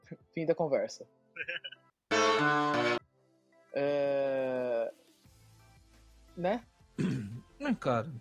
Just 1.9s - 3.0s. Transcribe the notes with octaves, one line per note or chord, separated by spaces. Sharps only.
G#2 A3 A4
D3
A#2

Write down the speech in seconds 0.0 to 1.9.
Fim da conversa.